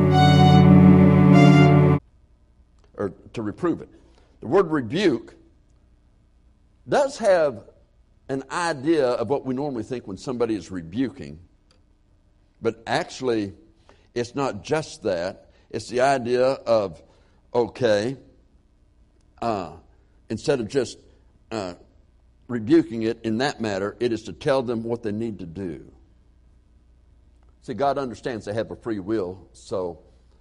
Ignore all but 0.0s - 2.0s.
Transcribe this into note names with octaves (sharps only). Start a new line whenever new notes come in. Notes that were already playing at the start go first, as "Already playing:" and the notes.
Already playing: F#2 D3 F#3
F#5
F5